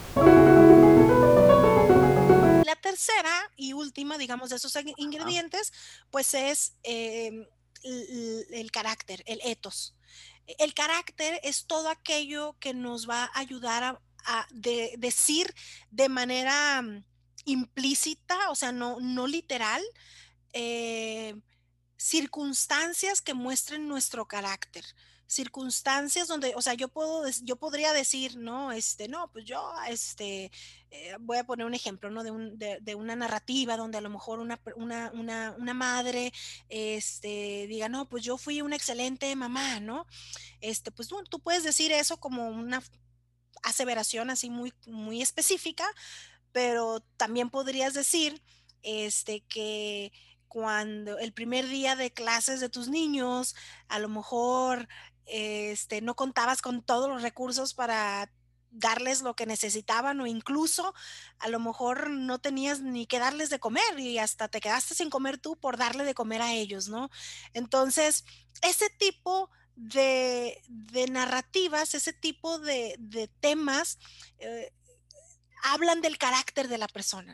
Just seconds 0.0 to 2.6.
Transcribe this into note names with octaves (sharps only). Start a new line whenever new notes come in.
C#3 C#5
E4
F#4
C#3 G#4
F#4
G#3 E4
F#4
B3
G#4
B2 A4
B4
B2
D5
F#3 D5
C#5
B3
A4
C#3 G#4
F#4
C#3
G#4
F#3 G#4
F#4
A3
E4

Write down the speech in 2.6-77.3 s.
la tercera y última, digamos, de esos ingredientes, pues es em, el, carácter, el ethos. El carácter es todo aquello que nos va a ayudar a, decir de manera implícita, o sea, no, no literal, eh, circunstancias que muestren nuestro carácter circunstancias donde, o sea, yo puedo, yo podría decir, no, este, no, pues yo, este, eh, voy a poner un ejemplo, ¿no? De, de, una narrativa donde a lo mejor una, una, una, una, madre, este, diga, no, pues yo fui una excelente mamá, ¿no? Este, pues tú, tú puedes decir eso como una aseveración así muy, muy específica, pero también podrías decir, este, que cuando el primer día de clases de tus niños, a lo mejor este, no contabas con todos los recursos para darles lo que necesitaban o incluso a lo mejor no tenías ni que darles de comer y hasta te quedaste sin comer tú por darle de comer a ellos, ¿no? Entonces, ese tipo de, narrativas, ese tipo de, temas, eh, hablan del carácter de la persona,